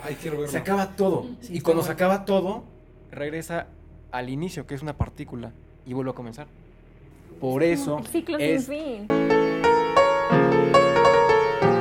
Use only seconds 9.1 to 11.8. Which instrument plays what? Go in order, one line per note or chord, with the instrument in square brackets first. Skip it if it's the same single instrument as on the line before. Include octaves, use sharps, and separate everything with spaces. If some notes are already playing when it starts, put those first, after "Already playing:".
Already playing: [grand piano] E3 A3 C#4
A4
A#4
C#5
C#3 F3 A#3
A4
C#5
A#4
C#5
A#4
A4
A#2 F3 G4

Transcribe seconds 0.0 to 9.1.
Ay, quiero verlo. Se acaba todo. Sí, y cuando se acaba todo, regresa al inicio, que es una partícula, y vuelve a comenzar. Por eso El ciclo es sin fin.